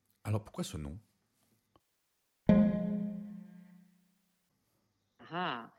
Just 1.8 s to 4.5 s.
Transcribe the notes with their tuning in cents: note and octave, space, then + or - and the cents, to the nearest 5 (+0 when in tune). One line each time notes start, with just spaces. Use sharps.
F3 +30 G#3 -5